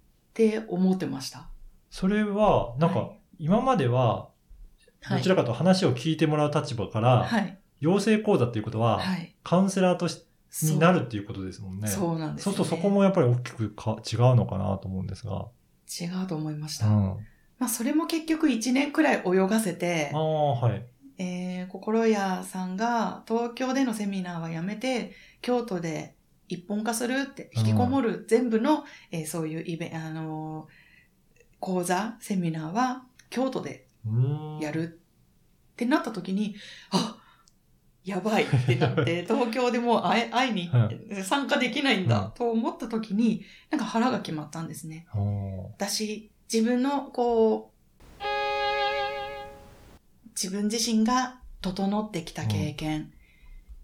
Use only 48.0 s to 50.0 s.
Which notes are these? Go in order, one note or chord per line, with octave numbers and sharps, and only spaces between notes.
G#4 C#5